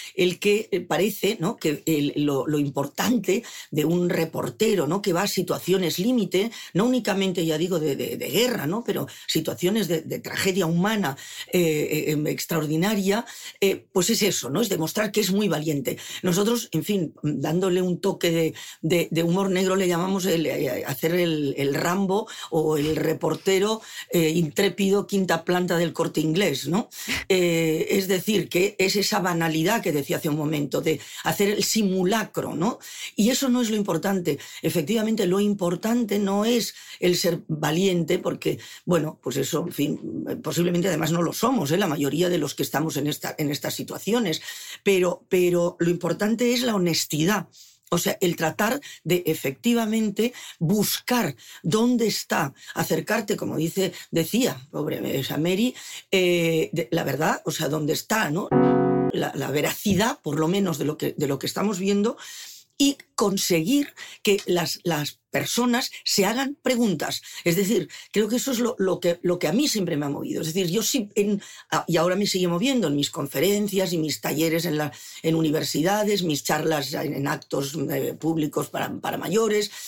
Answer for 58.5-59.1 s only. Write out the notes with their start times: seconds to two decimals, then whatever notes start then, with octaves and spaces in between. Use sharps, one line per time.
58.51 C#3 F#3 B3